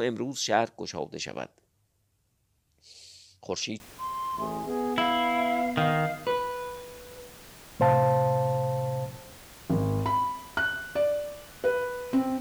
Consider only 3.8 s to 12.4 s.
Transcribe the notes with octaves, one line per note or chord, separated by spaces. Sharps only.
C6
A1 E4 G#4
B3 G#4
E4 F5
D#3 F5
B4
A2 C3 C5 F5 A5
G#1
B5
F#6
D5
B4
C4